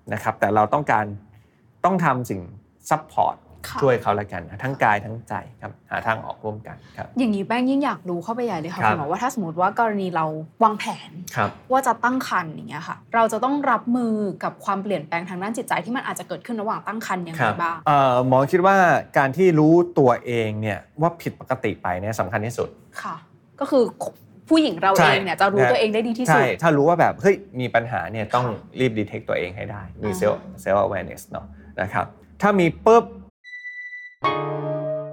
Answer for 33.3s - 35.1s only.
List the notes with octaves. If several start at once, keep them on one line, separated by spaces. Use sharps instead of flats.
B6
D3 D#4 F4 G#4 D#5 C#6